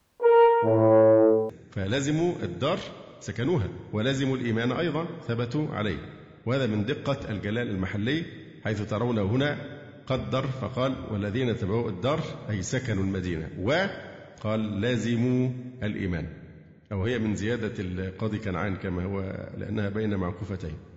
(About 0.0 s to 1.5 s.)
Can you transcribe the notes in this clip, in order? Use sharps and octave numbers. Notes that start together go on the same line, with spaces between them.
A#4
A2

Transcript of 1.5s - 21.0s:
فلزموا الدار سكنوها. ولزموا الإيمان أيضا ثبتوا عليه. وهذا من دقة الجلال المحلي حيث ترون هنا قدر فقال والذين تبوأوا الدار أي سكنوا المدينة. وقال لازموا الإيمان. أو هي من زيادة القاضي كنعان كما هو لأنها بين معكوفتين.